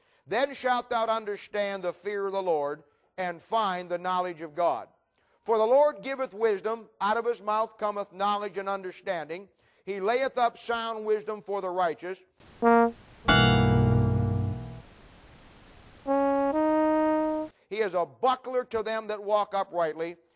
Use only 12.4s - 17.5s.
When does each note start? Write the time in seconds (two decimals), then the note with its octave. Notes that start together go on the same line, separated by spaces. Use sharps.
12.63 A#3
13.28 B1 G2 E3 A#3 F5 F#5
16.08 C#4
16.53 D#4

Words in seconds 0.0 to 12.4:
then shalt thou understand the fear of the Lord, and find the knowledge of God. For the Lord giveth wisdom, out of his mouth cometh knowledge and understanding. He layeth up sound wisdom for the righteous.